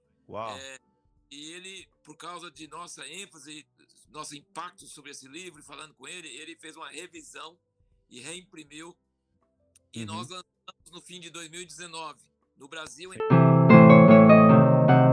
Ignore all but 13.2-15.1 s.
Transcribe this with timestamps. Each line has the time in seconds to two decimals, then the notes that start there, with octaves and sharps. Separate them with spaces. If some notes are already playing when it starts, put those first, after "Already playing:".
Already playing: A4
13.30 C3 E3
13.69 A2 E3 C5
13.89 C#5
14.08 A2 E3 C#5
14.29 D#5
14.49 C3 D#3
14.88 C3 D#3 F#5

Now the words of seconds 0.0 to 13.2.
Uau! É, e ele, por causa de nossa ênfase, nosso impacto sobre esse livro, falando com ele, ele fez uma revisão e reimprimiu e uhum. nós lançamos no fim de 2019, no Brasil, Sim.